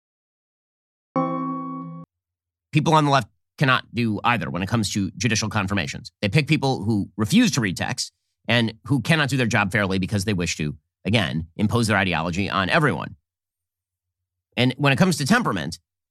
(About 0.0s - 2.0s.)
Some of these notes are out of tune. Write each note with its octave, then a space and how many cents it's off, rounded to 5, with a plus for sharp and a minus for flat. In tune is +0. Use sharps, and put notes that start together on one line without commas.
E3 +0 C4 +0 C#6 +15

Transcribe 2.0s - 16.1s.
People on the left cannot do either when it comes to judicial confirmations. They pick people who refuse to read text and who cannot do their job fairly because they wish to, again, impose their ideology on everyone. And when it comes to temperament,